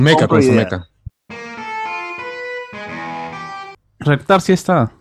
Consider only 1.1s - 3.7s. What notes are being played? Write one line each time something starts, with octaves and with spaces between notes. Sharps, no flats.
A#3
A4
F4
B4
G#3
E2
G4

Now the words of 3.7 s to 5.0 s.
Reptar sí está.